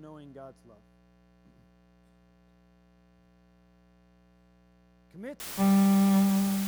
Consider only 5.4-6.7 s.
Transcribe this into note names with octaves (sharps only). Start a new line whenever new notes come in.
G3